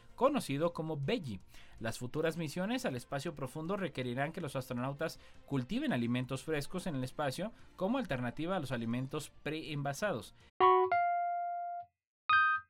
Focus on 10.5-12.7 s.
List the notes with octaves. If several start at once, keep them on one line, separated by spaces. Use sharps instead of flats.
F#4 B5 C#6
F5
D#6 G6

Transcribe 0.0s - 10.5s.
conocido como BEGI. Las futuras misiones al espacio profundo requerirán que los astronautas cultiven alimentos frescos en el espacio como alternativa a los alimentos preenvasados.